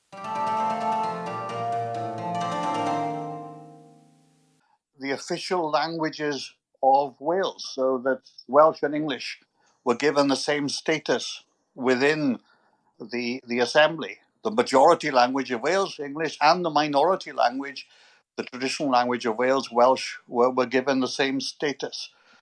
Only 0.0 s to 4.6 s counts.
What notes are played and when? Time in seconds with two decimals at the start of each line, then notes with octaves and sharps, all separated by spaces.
0.12 G3 G4
0.24 A3 A4
0.35 C3 G3 G4
0.47 A3 A4
0.57 A#3 C4 C5
0.70 A3 A4
0.80 G3 A3 A4
0.92 A3 A4
1.03 F3 A3 F4
1.26 A#2 G3 G4
1.49 A#2 A#3 A#4
1.72 A#2
1.94 A2
2.18 F3
2.35 D5
2.40 F3 C4 C5
2.51 D4 D5
2.63 A2 C4 C5
2.74 A#3 A#4
2.86 D#3 C4 C5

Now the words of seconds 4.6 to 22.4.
the official languages of Wales so that Welsh and English were given the same status within the, the Assembly. The majority language of Wales, English, and the minority language, the traditional language of Wales, Welsh, were, were given the same status.